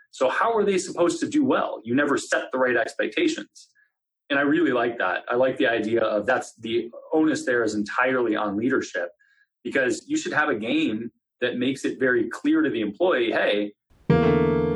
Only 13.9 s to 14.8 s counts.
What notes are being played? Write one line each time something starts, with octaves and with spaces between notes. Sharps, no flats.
E2 A#3
D3 A3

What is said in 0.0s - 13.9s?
So, how are they supposed to do well? You never set the right expectations. And I really like that. I like the idea of that's the onus there is entirely on leadership because you should have a game that makes it very clear to the employee hey,